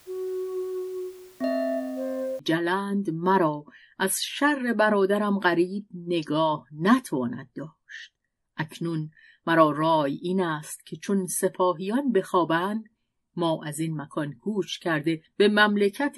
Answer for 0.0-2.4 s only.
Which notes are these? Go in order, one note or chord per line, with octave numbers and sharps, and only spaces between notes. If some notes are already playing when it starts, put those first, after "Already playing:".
F#4
C4 D#5 E5
C5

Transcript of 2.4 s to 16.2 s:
جلند مرا از شر برادرم غریب نگاه نتواند داشت. اکنون مرا رای این است که چون سپاهیان بخوابند ما از این مکان کوچ کرده به مملکت